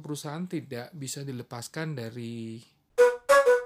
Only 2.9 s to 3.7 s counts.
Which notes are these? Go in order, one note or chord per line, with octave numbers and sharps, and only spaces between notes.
B4
C#5
B4